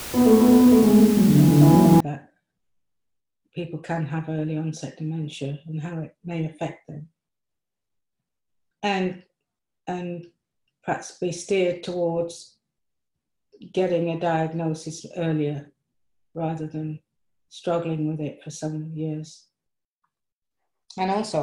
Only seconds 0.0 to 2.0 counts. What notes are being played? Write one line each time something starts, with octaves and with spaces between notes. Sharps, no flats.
B3
A3
B3
B3
B3
A3
G#3
G#3
F#3
D3
E3
D3
E3
F#3
E3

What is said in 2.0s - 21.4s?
that people can have early onset dementia and how it may affect them. And, and perhaps be steered towards getting a diagnosis earlier rather than struggling with it for some years. And also,